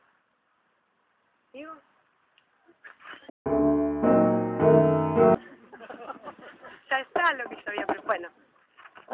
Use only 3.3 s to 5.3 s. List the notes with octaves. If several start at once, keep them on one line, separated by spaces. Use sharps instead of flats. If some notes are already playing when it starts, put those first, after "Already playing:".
D2 D3 A3
A#2 F#3 C4 D#4
F#2 D#3 A3
A2 F#3 A#3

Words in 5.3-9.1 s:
Ya está lo que yo había, pero bueno.